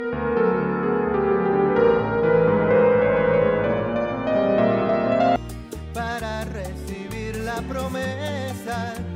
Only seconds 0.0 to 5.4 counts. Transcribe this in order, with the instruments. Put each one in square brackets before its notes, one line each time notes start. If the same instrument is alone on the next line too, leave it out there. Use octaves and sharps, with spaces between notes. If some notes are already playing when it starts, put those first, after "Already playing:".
Already playing: [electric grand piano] B3 A#4
D2
F#3 A4
D3
B3 G#4
D2
G4
F#3
G4
D3
B4
A1 A#4
A1
E3 B4
G#2
B4
A1 C5
A1
C#5
C5
E3 B4
C5
C#5
G#2
A#2 D5
A#2
D5
C4
D#5
G3
A#2 E5
A#2
E5
C4
E5
F5